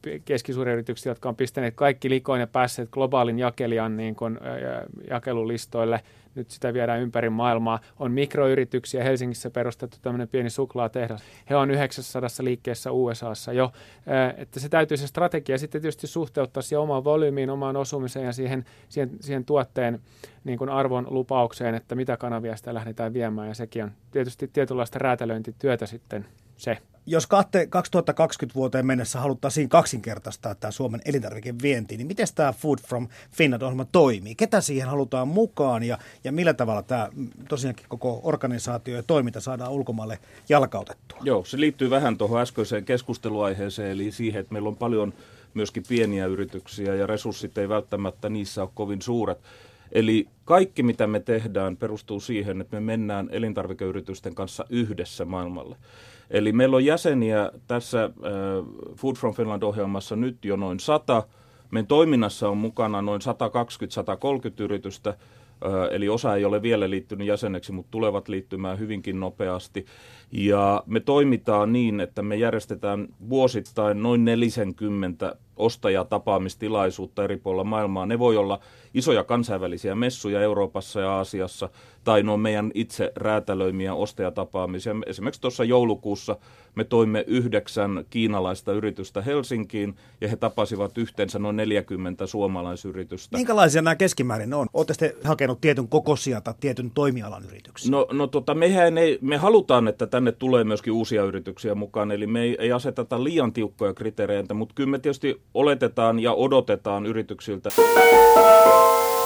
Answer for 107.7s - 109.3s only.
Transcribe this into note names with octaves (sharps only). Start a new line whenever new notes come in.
A#4
F#5
A5
E5
C5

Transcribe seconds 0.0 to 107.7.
keskisuuria yrityksiä, jotka on pistäneet kaikki likoon ja päässeet globaalin jakelijan niin kuin, ää, jakelulistoille– nyt sitä viedään ympäri maailmaa. On mikroyrityksiä, Helsingissä perustettu tämmöinen pieni suklaatehdas. He on 900 liikkeessä USAssa jo, että se täytyy se strategia sitten tietysti suhteuttaa siihen omaan volyymiin, omaan osumiseen ja siihen, siihen, siihen tuotteen niin kuin arvon lupaukseen, että mitä kanavia sitä lähdetään viemään ja sekin on tietysti tietynlaista räätälöintityötä sitten se. Jos 2020 vuoteen mennessä haluttaisiin kaksinkertaistaa tämä Suomen elintarvikevienti, niin miten tämä Food from Finland-ohjelma toimii? Ketä siihen halutaan mukaan ja, ja millä tavalla tämä tosiaankin koko organisaatio ja toiminta saadaan ulkomaille jalkautettua? Joo, se liittyy vähän tuohon äskeiseen keskusteluaiheeseen, eli siihen, että meillä on paljon myöskin pieniä yrityksiä ja resurssit ei välttämättä niissä ole kovin suuret. Eli kaikki, mitä me tehdään, perustuu siihen, että me mennään elintarvikeyritysten kanssa yhdessä maailmalle. Eli meillä on jäseniä tässä äh, Food from Finland-ohjelmassa nyt jo noin sata. Meidän toiminnassa on mukana noin 120-130 yritystä, äh, eli osa ei ole vielä liittynyt jäseneksi, mutta tulevat liittymään hyvinkin nopeasti. Ja me toimitaan niin, että me järjestetään vuosittain noin 40 ostajatapaamistilaisuutta eri puolilla maailmaa. Ne voi olla isoja kansainvälisiä messuja Euroopassa ja Aasiassa, tai ne on meidän itse räätälöimiä ostajatapaamisia. Esimerkiksi tuossa joulukuussa me toimme yhdeksän kiinalaista yritystä Helsinkiin, ja he tapasivat yhteensä noin 40 suomalaisyritystä. Minkälaisia nämä keskimäärin on? Oletteko hakenut tietyn kokoisia tai tietyn toimialan yrityksiä? No, no tota, mehän ei, me halutaan, että tänne tulee myöskin uusia yrityksiä mukaan, eli me ei, ei aseteta liian tiukkoja kriteereitä, mutta kyllä me tietysti oletetaan ja odotetaan yrityksiltä,